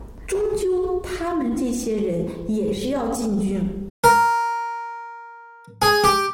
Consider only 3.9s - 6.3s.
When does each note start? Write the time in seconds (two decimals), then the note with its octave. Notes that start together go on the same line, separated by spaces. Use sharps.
4.04 A#4
5.82 G#4
6.04 G4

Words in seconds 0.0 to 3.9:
终究他们这些人也是要进军